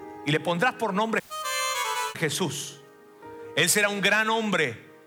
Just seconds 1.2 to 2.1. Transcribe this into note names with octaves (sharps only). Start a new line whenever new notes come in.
D#5
C5 D5
B4 C#5
A4 B4
A4 B4